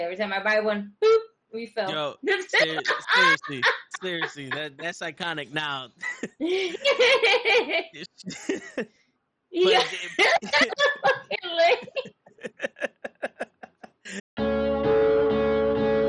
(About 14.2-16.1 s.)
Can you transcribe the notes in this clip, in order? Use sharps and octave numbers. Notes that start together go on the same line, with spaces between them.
D2 C#4
D3 A3 C#4 D4 G#4
D2 C#4
D3 A3 C#4 D4 G#4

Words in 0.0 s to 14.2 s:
Every time I buy one, boop, refill. Yo, ser- seriously, seriously, that that's iconic now. yeah. But- Fucking lit.